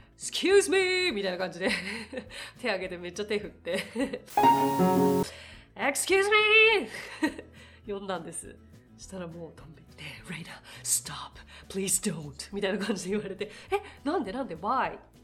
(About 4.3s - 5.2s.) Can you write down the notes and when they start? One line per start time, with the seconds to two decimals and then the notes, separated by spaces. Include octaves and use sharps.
4.37 G#5
4.43 C#3 A#5
4.61 C#4
4.79 F#3
4.97 C#3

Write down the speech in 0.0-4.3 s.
excuse me! みたいな感じで手挙げてめっちゃ手振って